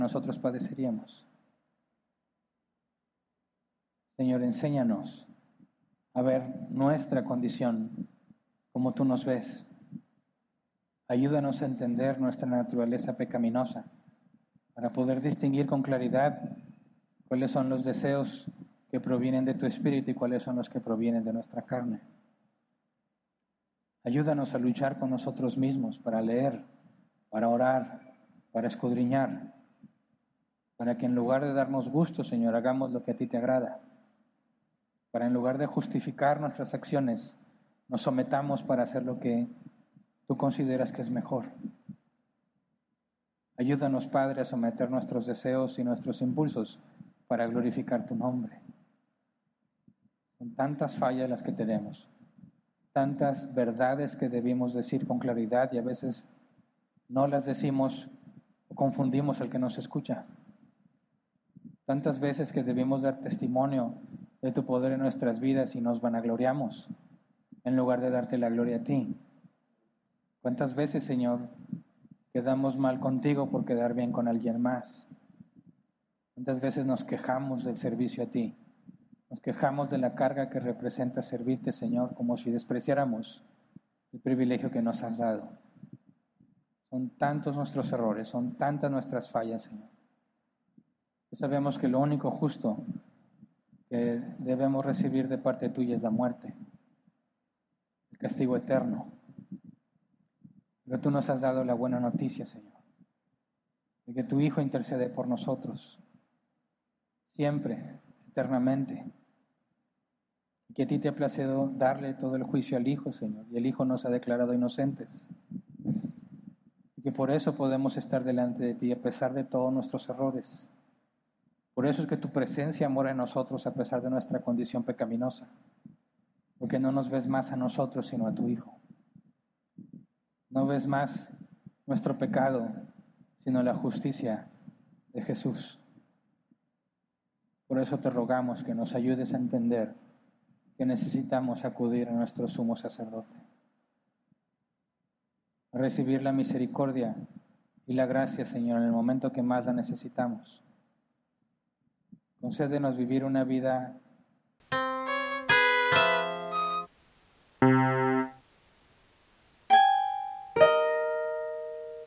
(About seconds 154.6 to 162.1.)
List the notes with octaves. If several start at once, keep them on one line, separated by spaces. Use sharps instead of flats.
C4
C#5
G#4 B4
F3 E5
D#6
C3
G5 G#5
A#4 D#5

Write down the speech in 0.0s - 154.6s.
nosotros padeceríamos. Señor, enséñanos a ver nuestra condición como tú nos ves. Ayúdanos a entender nuestra naturaleza pecaminosa para poder distinguir con claridad cuáles son los deseos que provienen de tu espíritu y cuáles son los que provienen de nuestra carne. Ayúdanos a luchar con nosotros mismos para leer, para orar, para escudriñar, para que en lugar de darnos gusto, Señor, hagamos lo que a ti te agrada para en lugar de justificar nuestras acciones, nos sometamos para hacer lo que tú consideras que es mejor. Ayúdanos, Padre, a someter nuestros deseos y nuestros impulsos para glorificar tu nombre. Son tantas fallas las que tenemos, tantas verdades que debimos decir con claridad y a veces no las decimos o confundimos al que nos escucha. Tantas veces que debimos dar testimonio de tu poder en nuestras vidas y nos vanagloriamos en lugar de darte la gloria a ti. ¿Cuántas veces, Señor, quedamos mal contigo por quedar bien con alguien más? ¿Cuántas veces nos quejamos del servicio a ti? Nos quejamos de la carga que representa servirte, Señor, como si despreciáramos el privilegio que nos has dado. Son tantos nuestros errores, son tantas nuestras fallas, Señor. sabemos que lo único justo que debemos recibir de parte tuya es la muerte, el castigo eterno. Pero tú nos has dado la buena noticia, Señor, de que tu Hijo intercede por nosotros, siempre, eternamente. Y que a ti te ha placido darle todo el juicio al Hijo, Señor, y el Hijo nos ha declarado inocentes. Y que por eso podemos estar delante de ti a pesar de todos nuestros errores por eso es que tu presencia mora en nosotros a pesar de nuestra condición pecaminosa, porque no nos ves más a nosotros sino a tu Hijo. No ves más nuestro pecado, sino la justicia de Jesús. Por eso te rogamos que nos ayudes a entender que necesitamos acudir a nuestro sumo sacerdote, a recibir la misericordia y la gracia, Señor, en el momento que más la necesitamos Concédenos vivir una vida